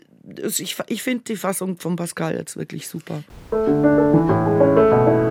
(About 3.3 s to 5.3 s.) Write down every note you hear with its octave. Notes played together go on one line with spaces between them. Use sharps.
A3
D3
D4
A4
E3
A2
G#3
C#4
A3
B2
E4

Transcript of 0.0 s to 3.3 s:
ich, ich finde die Fassung von Pascal jetzt wirklich super.